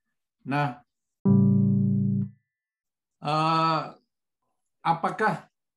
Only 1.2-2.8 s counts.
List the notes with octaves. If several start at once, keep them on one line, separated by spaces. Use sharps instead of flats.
A2 C#3 G3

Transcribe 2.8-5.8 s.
eh, apakah